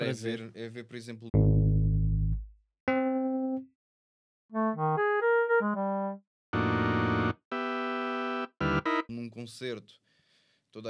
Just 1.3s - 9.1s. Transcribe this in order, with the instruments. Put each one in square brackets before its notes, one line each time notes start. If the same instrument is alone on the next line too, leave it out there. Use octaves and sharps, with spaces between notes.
[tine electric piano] G#1
C4
[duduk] A3
D#3
G#4
A#4
A#4
G#3
G3
[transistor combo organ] F2 A2 A#3 D4 D#4 F#4
B3 G4 E5
D#2 D3 G3 E4 B4 F6
D#4 E4 A#4 B5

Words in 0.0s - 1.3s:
é ver, é ver, por exemplo,